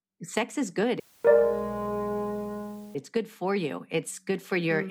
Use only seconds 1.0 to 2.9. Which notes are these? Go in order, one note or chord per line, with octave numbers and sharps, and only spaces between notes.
B1 G#3 A#4 D5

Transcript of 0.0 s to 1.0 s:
sex is good.